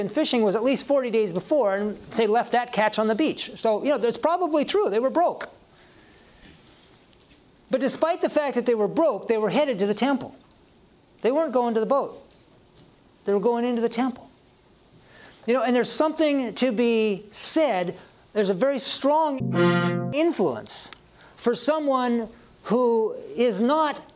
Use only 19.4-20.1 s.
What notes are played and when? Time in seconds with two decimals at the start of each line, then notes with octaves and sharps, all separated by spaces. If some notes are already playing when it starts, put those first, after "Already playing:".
Already playing: C3 F#3 A#3
19.54 F3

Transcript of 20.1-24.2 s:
influence for someone who is not